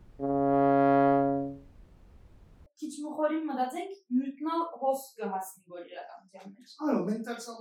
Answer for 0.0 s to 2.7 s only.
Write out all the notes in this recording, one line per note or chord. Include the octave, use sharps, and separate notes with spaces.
C#3